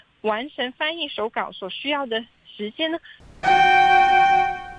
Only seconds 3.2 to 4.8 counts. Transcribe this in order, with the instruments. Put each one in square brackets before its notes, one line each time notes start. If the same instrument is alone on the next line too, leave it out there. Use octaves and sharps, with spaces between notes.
[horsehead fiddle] F#4 G5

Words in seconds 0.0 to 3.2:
完成翻译手稿所需要的时间呢，